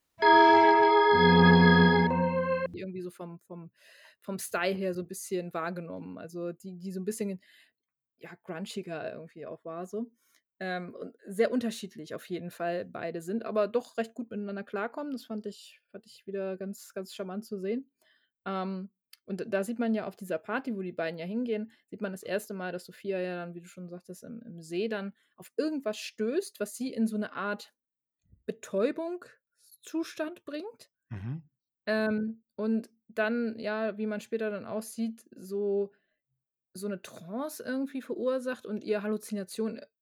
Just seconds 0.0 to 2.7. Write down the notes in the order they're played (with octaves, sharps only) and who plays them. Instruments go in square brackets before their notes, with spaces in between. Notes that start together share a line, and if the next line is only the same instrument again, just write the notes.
[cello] E4 [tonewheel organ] G#4 G#6 [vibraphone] A#5
[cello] F2 B3
[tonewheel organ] C5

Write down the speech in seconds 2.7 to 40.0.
irgendwie so vom, vom, vom Style her so ein bisschen wahrgenommen. Also die, die so ein bisschen, ja, grunchiger irgendwie auch war so. Ähm, und sehr unterschiedlich auf jeden Fall beide sind, aber doch recht gut miteinander klarkommen. Das fand ich, fand ich wieder ganz, ganz charmant zu sehen. Ähm, und da sieht man ja auf dieser Party, wo die beiden ja hingehen, sieht man das erste Mal, dass Sophia ja dann, wie du schon sagtest, im, im See dann auf irgendwas stößt, was sie in so eine Art Betäubungszustand bringt. Mhm. Ähm, und dann, ja, wie man später dann aussieht, so, so eine Trance irgendwie verursacht und ihr Halluzination